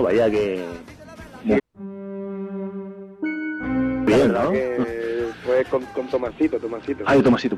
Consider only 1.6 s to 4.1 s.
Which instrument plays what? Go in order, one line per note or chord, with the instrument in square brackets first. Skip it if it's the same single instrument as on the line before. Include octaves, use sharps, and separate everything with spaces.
[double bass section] G3
[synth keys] D#4 F#6 C#7
[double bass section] B1 C4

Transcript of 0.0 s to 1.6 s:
Vaya que... Muy